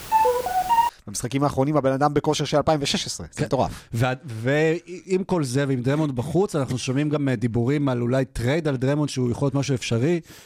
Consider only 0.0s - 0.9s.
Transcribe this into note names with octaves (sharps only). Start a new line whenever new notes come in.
A5
B4
F#5
A#5